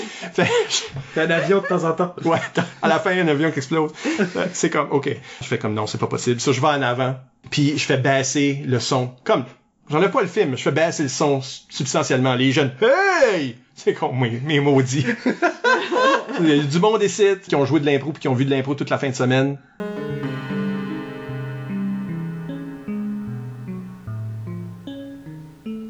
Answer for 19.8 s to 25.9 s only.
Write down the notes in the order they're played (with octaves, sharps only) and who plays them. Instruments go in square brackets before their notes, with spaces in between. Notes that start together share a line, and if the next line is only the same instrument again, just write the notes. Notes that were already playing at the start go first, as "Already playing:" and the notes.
Already playing: [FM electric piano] F#3 [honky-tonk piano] G#3
[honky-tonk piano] D3
[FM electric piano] C#3
[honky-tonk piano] C3
[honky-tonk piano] D3 [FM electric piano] G3
[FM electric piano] D#4
C3
G3
E3
C#4
G#3
B2
F#3
A2
F3
C#4
D#3
A3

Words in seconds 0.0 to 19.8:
Fait, T'as un avion de temps en temps. ouais, à la fin, il y a un avion qui explose. Euh, C'est comme, ok. Je fais comme, non, c'est pas possible. Ça, je vais en avant, puis je fais baisser le son. Comme, j'enlève pas le film, je fais baisser le son substantiellement. Les jeunes, hey! C'est comme, mes, mes maudits. Il y a du monde des sites qui ont joué de l'impro puis qui ont vu de l'impro toute la fin de semaine,